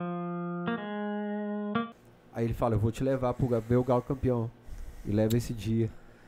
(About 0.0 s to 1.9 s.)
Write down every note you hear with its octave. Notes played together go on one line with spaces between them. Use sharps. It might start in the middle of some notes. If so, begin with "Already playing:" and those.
Already playing: F3
A#3
G#3
A#3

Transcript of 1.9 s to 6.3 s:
Aí ele fala: Eu vou te levar para ver o Galo campeão. E leva esse dia